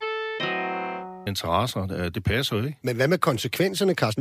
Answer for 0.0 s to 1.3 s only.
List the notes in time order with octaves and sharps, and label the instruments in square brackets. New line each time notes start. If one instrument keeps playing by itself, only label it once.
[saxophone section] A4
[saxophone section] A2 E3 C4 [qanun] F#3 D#5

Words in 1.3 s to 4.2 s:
interesser, øh, det passer jo ikke. Men hvad med konsekvenserne, Carsten?